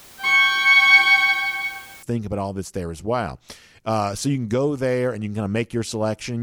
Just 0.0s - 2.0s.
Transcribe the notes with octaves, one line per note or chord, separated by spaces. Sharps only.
G5 C#6